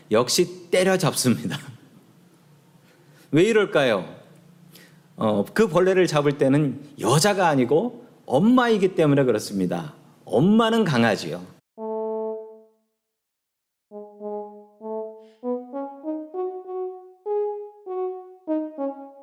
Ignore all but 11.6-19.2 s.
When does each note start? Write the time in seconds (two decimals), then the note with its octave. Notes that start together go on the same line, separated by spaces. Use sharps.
11.79 A3
13.92 G#3
14.21 G#3
14.82 A3
15.44 B3
15.73 C#4
16.05 D#4
16.34 F#4
16.65 F#4
17.26 G#4
17.87 F#4
18.48 D#4
18.78 C#4